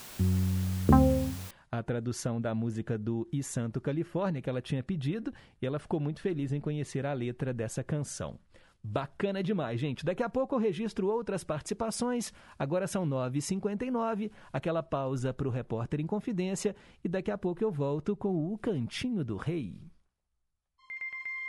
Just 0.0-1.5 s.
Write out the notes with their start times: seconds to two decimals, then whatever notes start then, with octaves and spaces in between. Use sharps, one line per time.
0.19 F#2
0.89 D2 C4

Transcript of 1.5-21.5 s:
a tradução da música do E Santo Califórnia que ela tinha pedido e ela ficou muito feliz em conhecer a letra dessa canção. Bacana demais, gente. Daqui a pouco eu registro outras participações. Agora são 9h59, aquela pausa para o repórter em confidência. E daqui a pouco eu volto com o Cantinho do Rei.